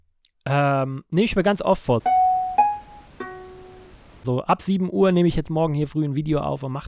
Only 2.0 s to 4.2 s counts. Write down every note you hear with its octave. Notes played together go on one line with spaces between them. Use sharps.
F#5
G#5
F#4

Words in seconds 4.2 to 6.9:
So ab 7 Uhr nehme ich jetzt morgen hier früh ein Video auf und mache